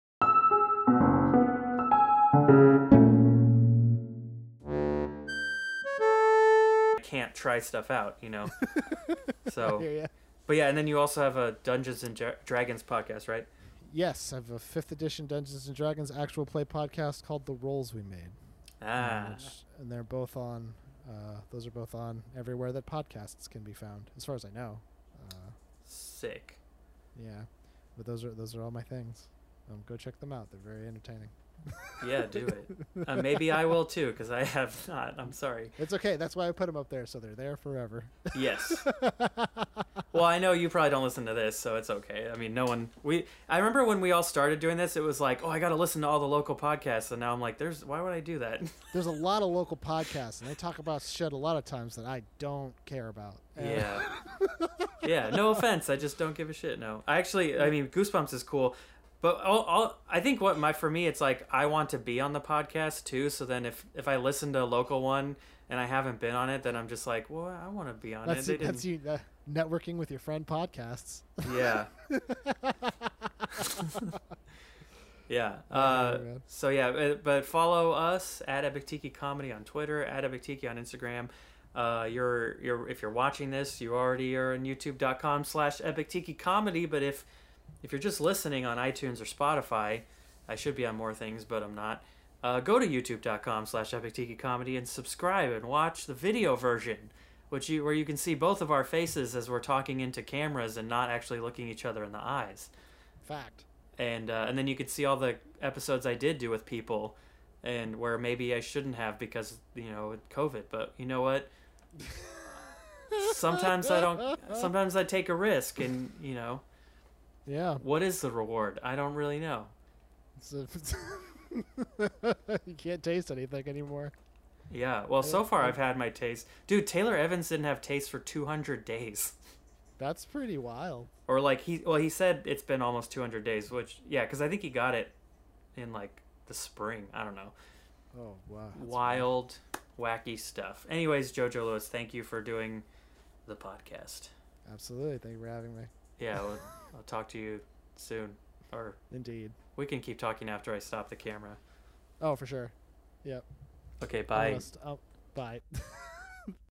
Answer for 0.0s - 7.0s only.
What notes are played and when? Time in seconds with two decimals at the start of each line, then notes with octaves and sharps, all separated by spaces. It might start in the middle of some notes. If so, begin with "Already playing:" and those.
0.22 E6
0.51 G#4
0.87 B2
1.00 F#1
1.34 B3
1.79 E6
1.91 G#5
2.33 D3
2.48 C#3
2.92 A#2 A3 C#4
4.63 D2
5.28 G6
5.85 C#5
6.00 A4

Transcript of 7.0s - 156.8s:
can't try stuff out, you know. So, ya. but yeah, and then you also have a Dungeons and Dra- Dragons podcast, right? Yes, I have a fifth edition Dungeons and Dragons actual play podcast called The Rolls We Made. um, Ah, which- and they're both on. Uh, those are both on everywhere that podcasts can be found, as far as I know. Uh, sick. yeah, but those are those are all my things. Um, go check them out. They're very entertaining. Yeah, do it. Uh, maybe I will too, because I have not. I'm sorry. It's okay. That's why I put them up there, so they're there forever. Yes. well, I know you probably don't listen to this, so it's okay. I mean, no one. We. I remember when we all started doing this, it was like, oh, I got to listen to all the local podcasts, and now I'm like, there's. Why would I do that? There's a lot of local podcasts, and they talk about shit a lot of times that I don't care about. Yeah. yeah. No offense. I just don't give a shit. No. I actually. I mean, Goosebumps is cool, but all, all, I think what my for me, it's like I want to be on the podcast too. So then if if I listen to a local one and I haven't been on it, then I'm just like, well, I want to be on That's it. They that's you uh, networking with your friend podcasts. Yeah. yeah. Yeah, Uh, so yeah, but, but follow us at Epic Tiki Comedy on Twitter, at Epic Tiki on Instagram. Uh, you're you're if you're watching this, you already are on YouTube.com slash Epic Tiki Comedy. But if if you're just listening on iTunes or Spotify, I should be on more things, but I'm not. Uh, go to youtube.com slash epic tiki comedy and subscribe and watch the video version which you where you can see both of our faces as we're talking into cameras and not actually looking each other in the eyes Fact. and uh, and then you can see all the episodes I did do with people and where maybe I shouldn't have because you know COVID but you know what sometimes I don't sometimes I take a risk and you know Yeah. what is the reward I don't really know a- you can't taste anything anymore. yeah well so far I've had my taste dude Taylor Evans didn't have taste for 200 days That's pretty wild. or like he well he said it's been almost 200 days which yeah because i think he got it in like the spring i don't know Oh wow. That's wild wacky stuff anyways Joe-Joe Louis thank you for doing the podcast Absolutely. Thank you for having me. Yeah I'll, I'll talk to you soon or Indeed. we can keep talking after i stop the camera Oh, for sure. Yep. okay bye wanna oh, bye.